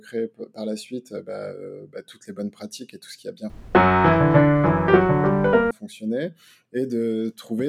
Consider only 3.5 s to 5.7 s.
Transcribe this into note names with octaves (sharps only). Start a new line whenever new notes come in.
F#2 F#3 F#4
E3 E4
D3
D3 D4
F#2 E3 E4
G4
F#3 F#4
D3
G3 G4
B4
A#3 A#4